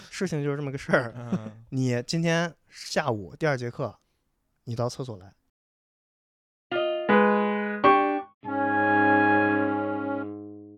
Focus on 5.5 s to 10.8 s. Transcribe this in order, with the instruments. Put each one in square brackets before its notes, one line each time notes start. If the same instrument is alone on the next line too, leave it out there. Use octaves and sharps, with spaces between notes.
[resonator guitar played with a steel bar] F4 D#5
[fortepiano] G#3 B4
[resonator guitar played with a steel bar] D4 G4 [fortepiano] C#6
[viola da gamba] G#2 [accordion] C#4 [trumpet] G#5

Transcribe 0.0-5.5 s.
事情就是这么个事儿，嗯。你今天下午第二节课，你到厕所来。